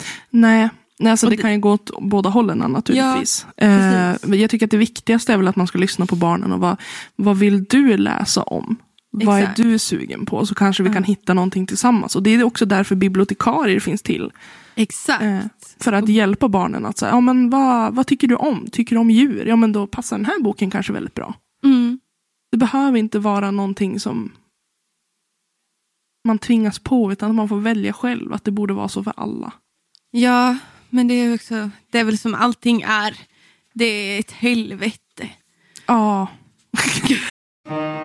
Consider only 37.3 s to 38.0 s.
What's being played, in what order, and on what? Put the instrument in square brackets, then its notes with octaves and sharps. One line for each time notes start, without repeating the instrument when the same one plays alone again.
[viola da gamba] D#3